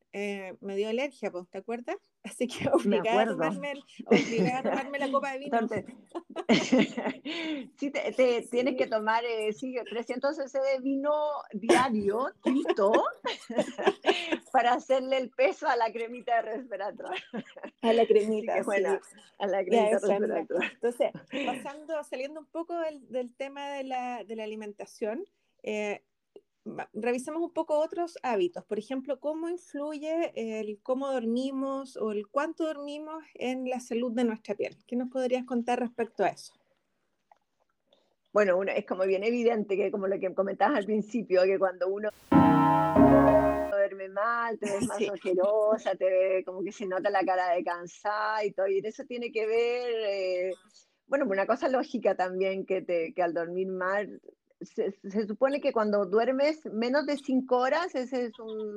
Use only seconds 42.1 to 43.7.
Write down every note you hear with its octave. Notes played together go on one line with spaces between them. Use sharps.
F#2 D#3
C#2 C#3 D#5
D#5
C#5
D#5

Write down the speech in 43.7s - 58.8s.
duerme mal, te ves más ojerosa, te ve como que se nota la cara de cansada y todo, y eso tiene que ver, eh, bueno, una cosa lógica también, que, te, que al dormir mal se, supone que cuando duermes menos de cinco horas ese